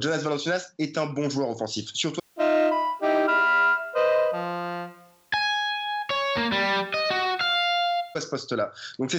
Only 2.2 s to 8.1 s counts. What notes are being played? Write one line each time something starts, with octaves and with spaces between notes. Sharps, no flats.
D#4 F4 E5
B5
D#4 E4 G4
E5 B5 F6
B4 C5 D#5
F3
G#5
C#5
A#3
G3
D#5
F#4
F5